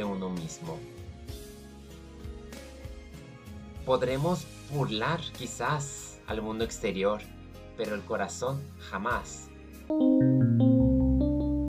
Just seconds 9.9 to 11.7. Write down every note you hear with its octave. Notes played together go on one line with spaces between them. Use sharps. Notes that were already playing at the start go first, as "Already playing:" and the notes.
Already playing: D#4
C4
C3
A#2
C4
C2
C2
D4
D4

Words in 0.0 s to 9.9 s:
uno mismo. Podremos burlar quizás al mundo exterior, pero el corazón jamás.